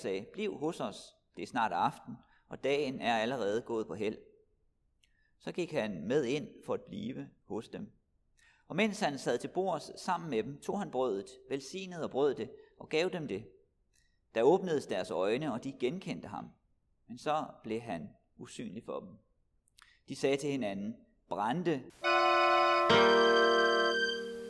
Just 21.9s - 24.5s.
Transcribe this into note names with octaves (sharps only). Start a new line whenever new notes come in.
F4 D5 E5 F#5 D#7
G3 A#3 G6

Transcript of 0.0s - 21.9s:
sagde, bliv hos os, det er snart aften, og dagen er allerede gået på held. Så gik han med ind for at blive hos dem. Og mens han sad til bords sammen med dem, tog han brødet, velsignede og brød det, og gav dem det. Der åbnedes deres øjne, og de genkendte ham. Men så blev han usynlig for dem. De sagde til hinanden, brændte